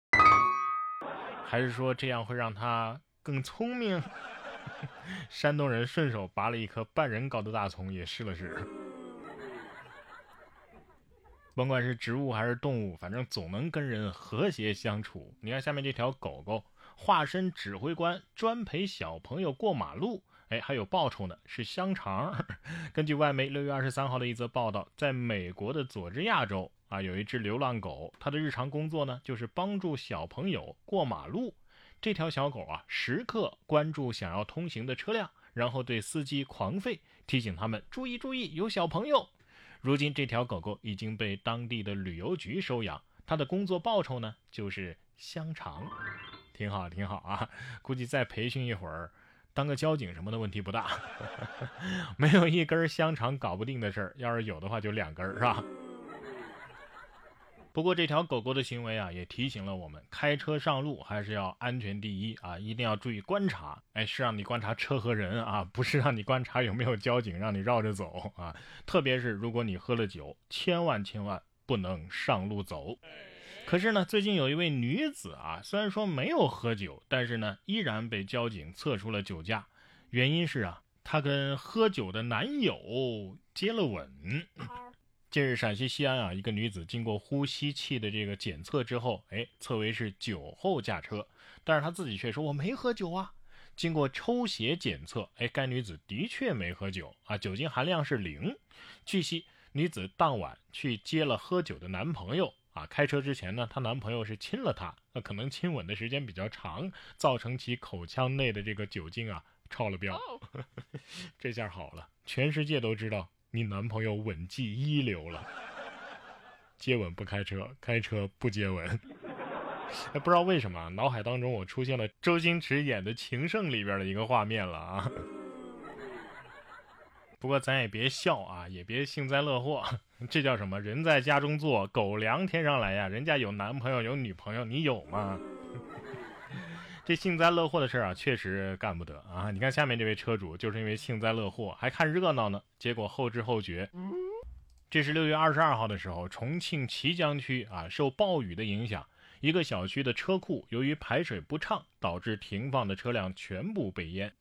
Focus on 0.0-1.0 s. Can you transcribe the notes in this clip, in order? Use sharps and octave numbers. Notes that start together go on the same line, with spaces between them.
B6
D#6
C#7
C#6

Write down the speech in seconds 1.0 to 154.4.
还是说这样会让他更聪明？山东人顺手拔了一颗半人高的大葱也试了试。甭管是植物还是动物，反正总能跟人和谐相处。你看下面这条狗狗，化身指挥官，专陪小朋友过马路。哎，还有报酬呢，是香肠。根据外媒六月二十三号的一则报道，在美国的佐治亚州啊，有一只流浪狗，它的日常工作呢，就是帮助小朋友过马路。这条小狗啊，时刻关注想要通行的车辆，然后对司机狂吠，提醒他们注意注意，有小朋友。如今，这条狗狗已经被当地的旅游局收养，它的工作报酬呢，就是香肠，挺好挺好啊。估计再培训一会儿。当个交警什么的问题不大，没有一根香肠搞不定的事儿，要是有的话就两根儿，是吧？不过这条狗狗的行为啊，也提醒了我们，开车上路还是要安全第一啊，一定要注意观察。哎，是让你观察车和人啊， 不是让你观察有没有交警让你绕着走啊。特别是如果你喝了酒，千万千万不能上路走。可是呢，最近有一位女子啊，虽然说没有喝酒，但是呢，依然被交警测出了酒驾。原因是啊，她跟喝酒的男友接了吻。近日，陕西西安啊，一个女子经过呼吸器的这个检测之后，哎，测为是酒后驾车，但是她自己却说我没喝酒啊。经过抽血检测，哎，该女子的确没喝酒啊，酒精含量是零。据悉，女子当晚去接了喝酒的男朋友。啊，开车之前呢，她男朋友是亲了她，那可能亲吻的时间比较长，造成其口腔内的这个酒精啊超了标。这下好了，全世界都知道你男朋友吻技一流了。接吻不开车，开车不接吻。哎，不知道为什么，脑海当中我出现了周星驰演的《情圣》里边的一个画面了啊。不过咱也别笑啊，也别幸灾乐祸，这叫什么？人在家中坐，狗粮天上来呀！人家有男朋友有女朋友，你有吗？这幸灾乐祸的事儿啊，确实干不得啊！你看下面这位车主，就是因为幸灾乐祸，还看热闹呢，结果后知后觉。这是六月二十二号的时候，重庆綦江区啊，受暴雨的影响。一个小区的车库由于排水不畅，导致停放的车辆全部被淹。